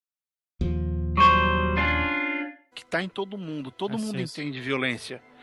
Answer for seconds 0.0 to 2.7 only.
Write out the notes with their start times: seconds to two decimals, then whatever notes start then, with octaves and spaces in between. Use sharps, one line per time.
0.61 D#1 D#2 F3
1.17 F#3 G3 C5 C#6
1.77 C#4 D4 F4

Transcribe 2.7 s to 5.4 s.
que tá em todo mundo. Todo É mundo senso. entende violência